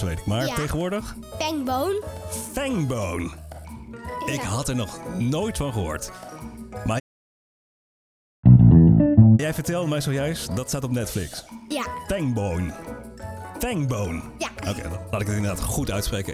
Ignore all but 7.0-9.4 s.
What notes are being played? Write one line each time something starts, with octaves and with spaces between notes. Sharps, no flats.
B1
A#1
E2
A1
D4
A2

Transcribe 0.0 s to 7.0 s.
weet ik. Maar Ja. tegenwoordig? Fangbone. Fangbone. Ik had er nog nooit van gehoord. Maar